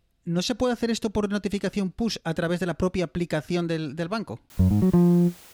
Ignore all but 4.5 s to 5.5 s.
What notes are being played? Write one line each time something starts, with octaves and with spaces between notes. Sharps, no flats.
F#2
G#2
F#3
F3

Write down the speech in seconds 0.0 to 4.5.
¿No se puede hacer esto por notificación push a través de la propia aplicación del, banco?